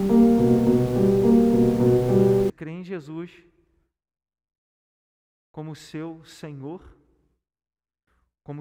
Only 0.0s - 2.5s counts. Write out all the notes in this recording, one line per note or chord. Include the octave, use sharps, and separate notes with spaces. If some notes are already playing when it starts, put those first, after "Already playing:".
Already playing: G3
A#3
B2
B2
G3
A#3
B2
B2
G3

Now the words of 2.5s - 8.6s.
crê em Jesus como seu Senhor, como